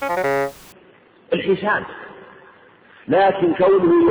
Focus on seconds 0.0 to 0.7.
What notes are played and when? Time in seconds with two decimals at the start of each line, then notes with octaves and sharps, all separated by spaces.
0.02 C#4
0.09 F3
0.16 F#3
0.24 C#3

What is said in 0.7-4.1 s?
الحساب. لكن كونه